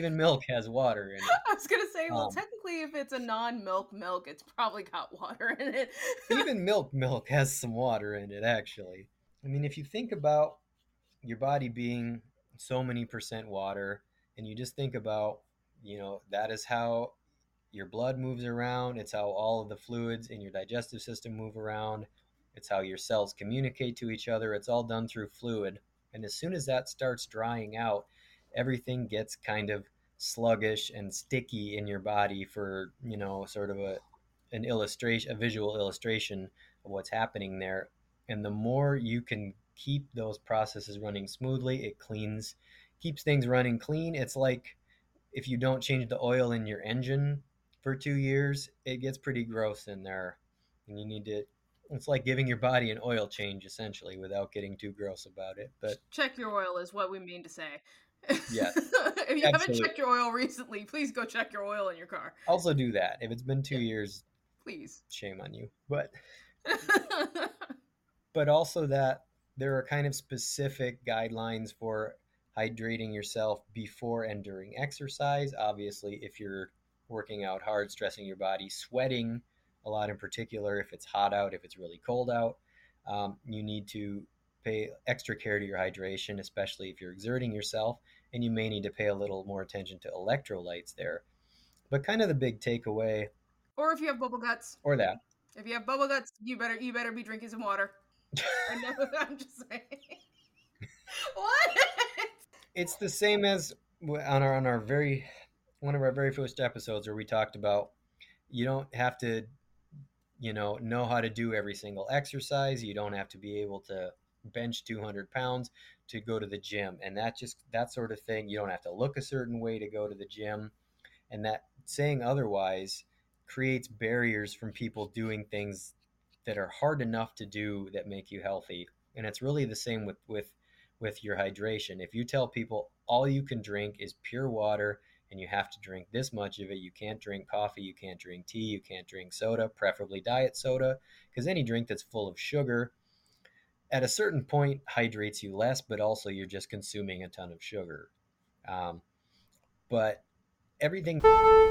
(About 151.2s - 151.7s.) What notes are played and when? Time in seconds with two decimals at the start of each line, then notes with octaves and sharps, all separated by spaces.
151.24 A4
151.44 A4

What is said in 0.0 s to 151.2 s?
even milk has water in it. I was gonna say, well, Um, technically, if it's a non-milk milk, it's probably got water in it. even milk milk has some water in it actually i mean if you think about your body being so many percent water and you just think about you know that is how your blood moves around it's how all of the fluids in your digestive system move around it's how your cells communicate to each other it's all done through fluid. And as soon as that starts drying out everything gets kind of sluggish and sticky in your body for you know sort of a an illustration a visual illustration of what's happening there. And the more you can keep those processes running smoothly. It cleans keeps things running clean. It's like if you don't change the oil in your engine for two years it gets pretty gross in there. And you need to it's like giving your body an oil change essentially without getting too gross about it. But check your oil is what we mean to say. Yes, if you haven't checked your oil recently, please go check your oil in your car, also do that. If it's been two Yeah. years please. shame on you. But but also that there are kind of specific guidelines for hydrating yourself before and during exercise. Obviously, if you're working out hard, stressing your body, sweating a lot in particular, if it's hot out, if it's really cold out, um, you need to pay extra care to your hydration, especially if you're exerting yourself, and you may need to pay a little more attention to electrolytes there. But kind of the big takeaway, or if you have bubble guts, or that, if you have bubble guts, you better you better be drinking some water. I know, I'm just saying. what? it's the same as on our on our very one of our very first episodes where we talked about you don't have to you know know how to do every single exercise you don't have to be able to bench 200 pounds to go to the gym and that just that sort of thing you don't have to look a certain way to go to the gym and that saying otherwise creates barriers from people doing things that are hard enough to do that make you healthy and it's really the same with with with your hydration if you tell people all you can drink is pure water and you have to drink this much of it you can't drink coffee you can't drink tea you can't drink soda preferably diet soda because any drink that's full of sugar at a certain point hydrates you less, but also you're just consuming a ton of sugar. Um, but everything